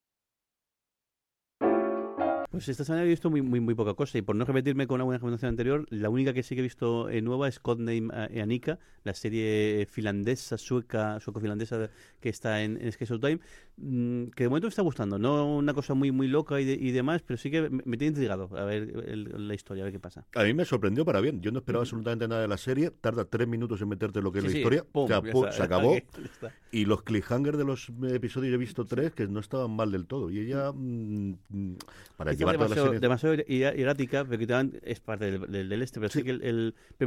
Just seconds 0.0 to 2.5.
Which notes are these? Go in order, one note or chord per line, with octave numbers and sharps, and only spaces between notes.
A3 C#4 E4 F4 G4 A4
C#4 E4 D#5 F5 G5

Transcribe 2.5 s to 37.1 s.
Pues esta semana he visto muy, muy, muy poca cosa y por no repetirme con una buena recomendación anterior, la única que sí que he visto eh, nueva es Codename eh, Anika, la serie finlandesa, sueca, sueco-finlandesa que está en, en Sky Showtime, mm, que de momento me está gustando, no una cosa muy muy loca y, de- y demás, pero sí que me, me tiene intrigado a ver el- la historia, a ver qué pasa. A mí me sorprendió para bien. Yo no esperaba absolutamente nada de la serie. Tarda tres minutos en meterte lo que es la sí, historia. pum, o sea, ya pum, está, se acabó. Y los cliffhangers de los eh, episodios he visto tres que no estaban mal del todo. Y ella, para Está llevar demasiado, pero que también es parte del, del- del este, pero sí, que el, el- pero